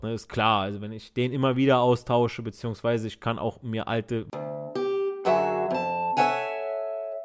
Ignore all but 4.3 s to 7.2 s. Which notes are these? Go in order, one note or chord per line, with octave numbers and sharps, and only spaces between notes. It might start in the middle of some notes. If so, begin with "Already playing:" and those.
D2
G4
F#2 D3 F#3 F#4 G#4 E5
F2 A5
A4 A#4 C#5 E5 F#5 G#5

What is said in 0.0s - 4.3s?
Ne? Ist klar, also wenn ich den immer wieder austausche, beziehungsweise ich kann auch mir alte